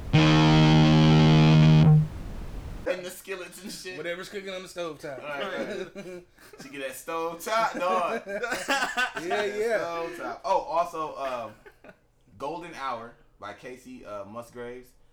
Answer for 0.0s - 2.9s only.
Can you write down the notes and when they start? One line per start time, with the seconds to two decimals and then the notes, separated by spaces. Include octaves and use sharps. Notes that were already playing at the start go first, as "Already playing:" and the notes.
0.14 D#2 D#3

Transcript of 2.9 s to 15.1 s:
in the skillets and shit. Whatever's cooking on the stove top. Right, right. she get that stove top, dog. Yeah, yeah. Stove top. Oh, also, um, Golden Hour by Kacey uh, Musgraves